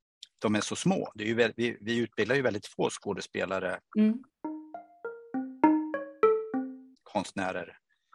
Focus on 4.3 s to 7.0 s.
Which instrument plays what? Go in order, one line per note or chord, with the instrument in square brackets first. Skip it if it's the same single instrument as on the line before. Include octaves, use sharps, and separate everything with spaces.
[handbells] D#4
F5
A#4
C4
D#4
C#5
A4
C4